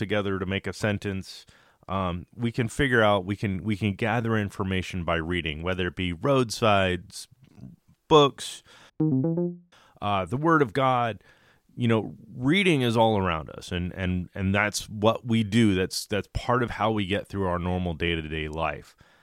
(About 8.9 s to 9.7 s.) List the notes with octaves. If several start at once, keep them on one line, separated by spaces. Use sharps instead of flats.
D#3
C3
E3
F3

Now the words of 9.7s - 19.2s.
uh, the Word of God. You know, reading is all around us, and and and that's what we do. That's that's part of how we get through our normal day to day life.